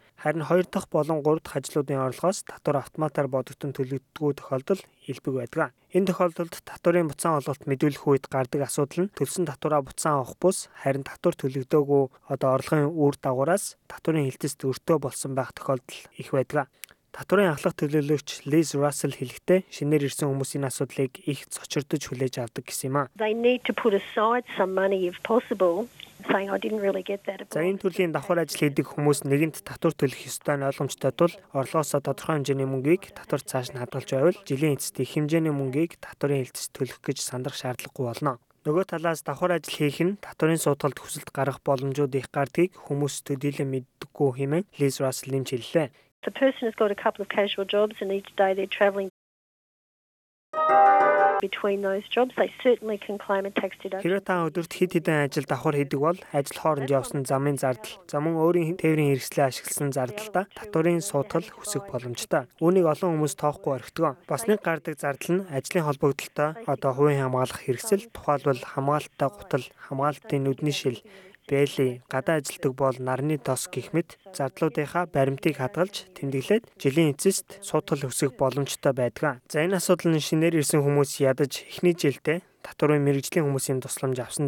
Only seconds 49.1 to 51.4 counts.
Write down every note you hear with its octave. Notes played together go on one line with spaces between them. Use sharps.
D#5 A#5
G4 C5 F5 E6
D4
G#4 B4 C#5 D5
G4 A4 C5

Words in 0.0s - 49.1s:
Харин хоёр дахь болон гурав дахь ажлуудын орлогоос татвар автоматар бодогдсон төлөгддгүү тохиолдол илбэг байдаг. Энэ тохиолдолд татварын буцаан олголт мэдүүлэх үед гардаг асуудал нь төлсөн татвараа буцаан авах бус харин татвар төлөгдөөгүй одоо орлогын үр дагавараас татварын хилтэст өртөө болсон байх тохиолдол их байдаг. Татварын ахлах төлөөлөгч Liz Russell хэлэхдээ шинээр ирсэн хүмүүсийн асуудлыг их цочирдож хүлээж авдаг гэсэн юм а. They need to put aside some money if possible, saying I didn't really get that За энэ төрлийн давхар ажил хийдэг хүмүүс нэгэнт татвар төлөх ёстой нь ойлгомжтой тул орлогоосоо тодорхой хэмжээний мөнгийг татвар цааш нь хадгалж байвал жилийн эцэст их хэмжээний мөнгийг татварын хэлтс төлөх гэж сандрах шаардлагагүй болно. Нөгөө талаас давхар ажил хийх нь татварын судгалд хүсэлт гарах боломжууд их гардгийг хүмүүс төдийлөн мэддэггүй хэмээн Liz Russell нэмж хэллээ. If a person has got a couple of casual jobs and each day they're travelling